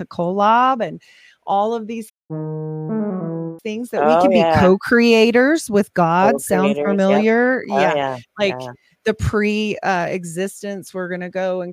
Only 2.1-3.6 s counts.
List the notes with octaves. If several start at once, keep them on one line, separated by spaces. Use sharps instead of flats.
D#3
A3
G#3
F#3
E3